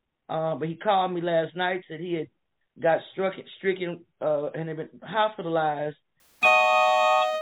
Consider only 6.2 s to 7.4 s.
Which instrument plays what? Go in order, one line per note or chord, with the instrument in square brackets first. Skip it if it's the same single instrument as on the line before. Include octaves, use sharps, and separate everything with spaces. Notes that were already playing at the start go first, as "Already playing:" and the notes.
[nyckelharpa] D#5 [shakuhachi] F#5 [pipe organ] A5 C#6 D#6 [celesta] D#7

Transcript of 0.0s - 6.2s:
uh, but he called me last night said he had got struck stricken uh, and had been hospitalized.